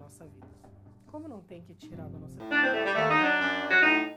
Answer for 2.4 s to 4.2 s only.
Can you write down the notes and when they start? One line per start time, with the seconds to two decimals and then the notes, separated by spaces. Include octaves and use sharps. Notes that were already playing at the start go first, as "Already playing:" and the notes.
Already playing: A2
2.51 D2 D4
2.62 C4
2.73 G3 A3
2.83 G3
2.95 D#2 A3
3.10 D#4
3.17 F#3
3.24 D4
3.38 F#2
3.61 F#3
3.71 F#4
3.82 A2 D#4